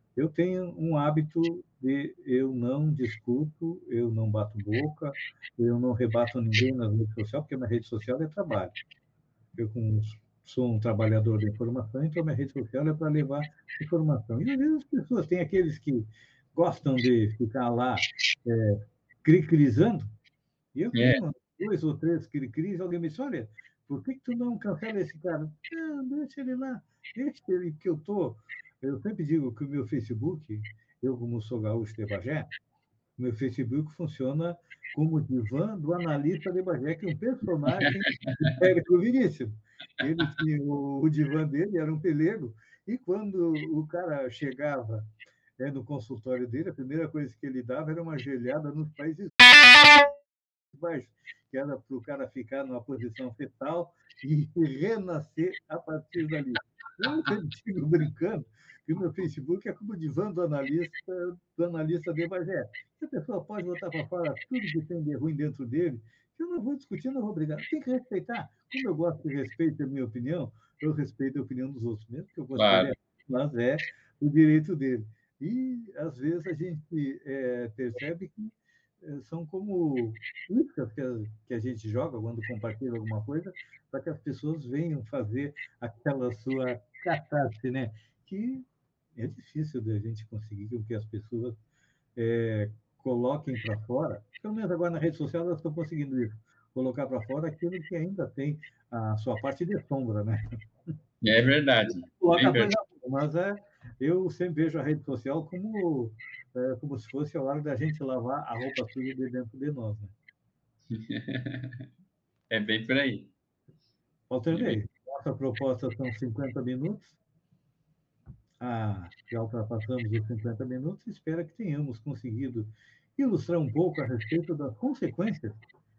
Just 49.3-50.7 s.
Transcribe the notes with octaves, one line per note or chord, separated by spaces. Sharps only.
B3
D4
B3
D4
D4